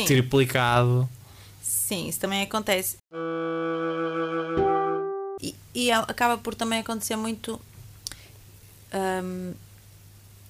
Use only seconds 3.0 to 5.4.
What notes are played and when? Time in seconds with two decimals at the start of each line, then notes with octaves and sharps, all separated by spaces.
3.13 E3
4.57 G4